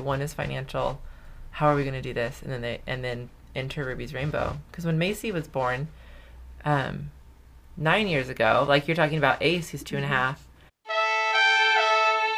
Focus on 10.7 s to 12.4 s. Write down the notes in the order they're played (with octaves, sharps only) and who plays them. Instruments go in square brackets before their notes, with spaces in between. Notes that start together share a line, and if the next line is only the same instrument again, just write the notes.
[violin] A4 [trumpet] E5
[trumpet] G5
E5